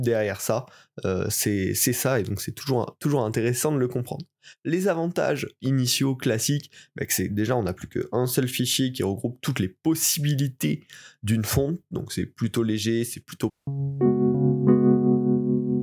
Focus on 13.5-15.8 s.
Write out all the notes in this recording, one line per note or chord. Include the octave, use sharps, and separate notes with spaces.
C#3
G#3 B3 F#4
C#3
G#3 B3 F#4